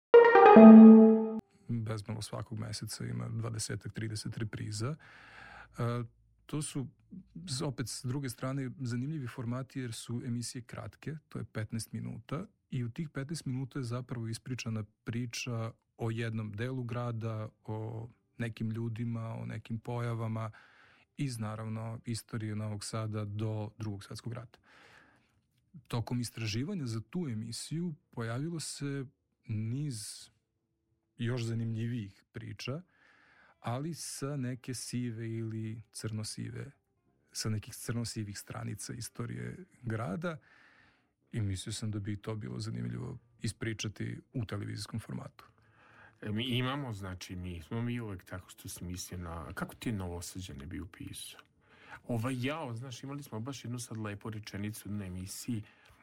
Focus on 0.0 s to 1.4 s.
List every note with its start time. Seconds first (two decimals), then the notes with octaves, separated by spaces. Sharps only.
0.14 A#4
0.24 A#4
0.35 G4
0.46 G#4
0.56 A3